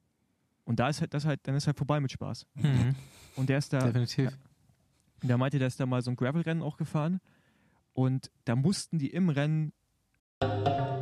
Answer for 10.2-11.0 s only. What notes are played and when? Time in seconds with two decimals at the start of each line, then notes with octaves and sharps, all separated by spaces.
10.42 G#2 C3
10.66 C#3
10.78 C3